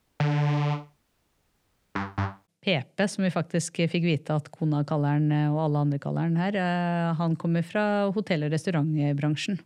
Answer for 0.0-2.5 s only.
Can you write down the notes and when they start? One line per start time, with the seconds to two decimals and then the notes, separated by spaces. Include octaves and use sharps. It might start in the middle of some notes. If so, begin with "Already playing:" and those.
0.20 D3
1.95 G2
2.18 G2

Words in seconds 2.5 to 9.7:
PP, som vi faktisk fikk vite at kona kaller han, eh, og alle andre kaller han her, eh, han kommer fra hotell- og restaurantbransjen.